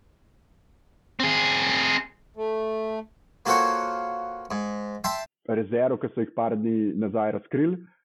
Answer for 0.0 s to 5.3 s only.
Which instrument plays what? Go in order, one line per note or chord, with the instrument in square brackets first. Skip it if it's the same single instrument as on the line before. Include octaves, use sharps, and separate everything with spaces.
[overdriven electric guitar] C4 G#4
[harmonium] A3
[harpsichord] A#3 F4 F#4 A4 C5 C#5
G#2
E5 G5 A5 C6